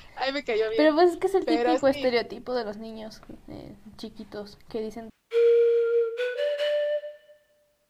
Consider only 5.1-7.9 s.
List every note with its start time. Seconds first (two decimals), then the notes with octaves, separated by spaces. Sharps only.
5.32 A#4
6.17 B4
6.36 D5
6.57 D5